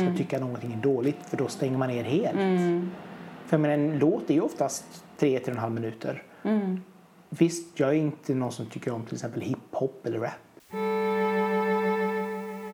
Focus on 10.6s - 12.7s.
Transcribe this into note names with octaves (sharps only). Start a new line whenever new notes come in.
G3 A4